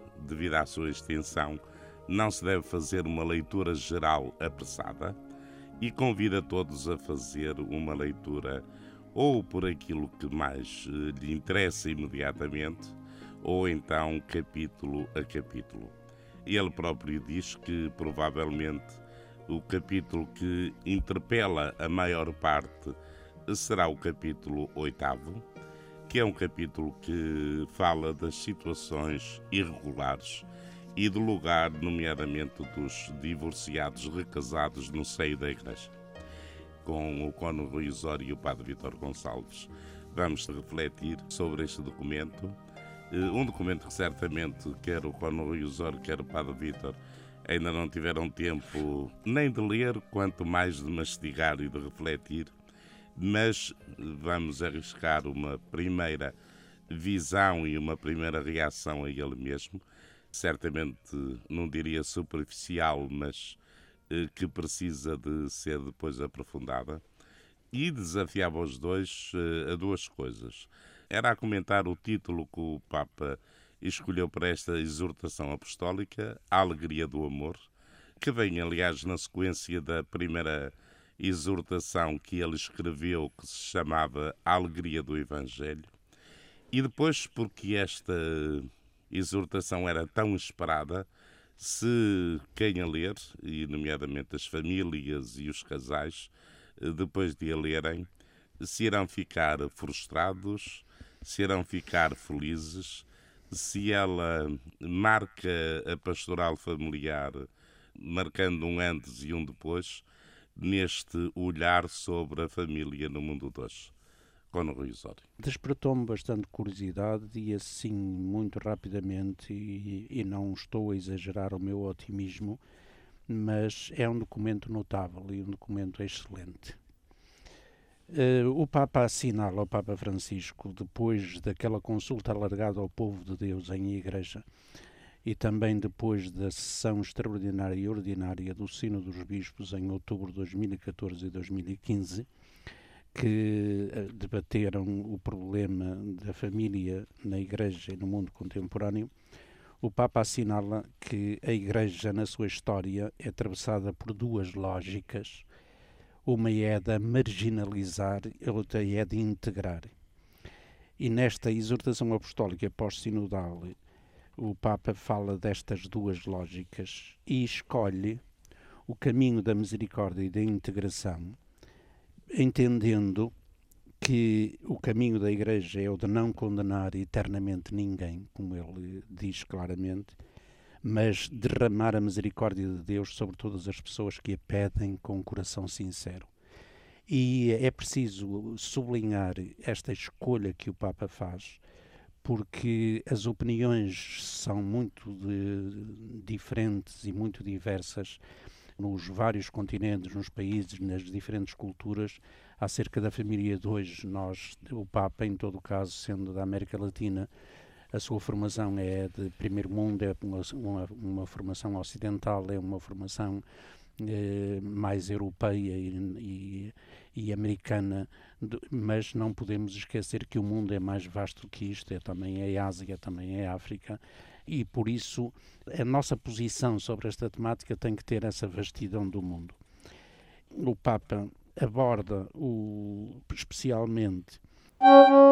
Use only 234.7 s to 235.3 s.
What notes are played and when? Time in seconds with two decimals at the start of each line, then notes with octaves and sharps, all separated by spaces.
234.83 C#4 G5
235.04 C#4